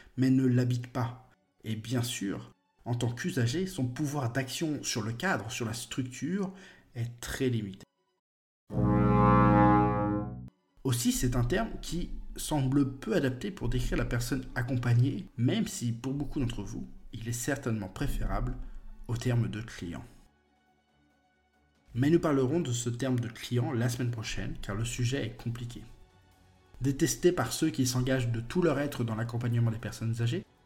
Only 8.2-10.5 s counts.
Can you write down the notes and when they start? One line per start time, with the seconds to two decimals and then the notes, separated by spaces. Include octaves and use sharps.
8.71 B1 G#2